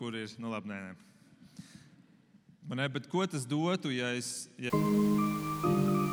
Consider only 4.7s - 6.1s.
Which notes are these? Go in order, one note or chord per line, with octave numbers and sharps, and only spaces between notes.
D#3 G#3 D#4 C6
D6
D3 G3 D4 F4 D#6
D#6
D6